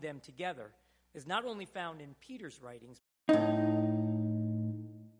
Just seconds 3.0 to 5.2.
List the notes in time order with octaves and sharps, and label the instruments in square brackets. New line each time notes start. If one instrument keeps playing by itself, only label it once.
[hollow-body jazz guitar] A2 D#4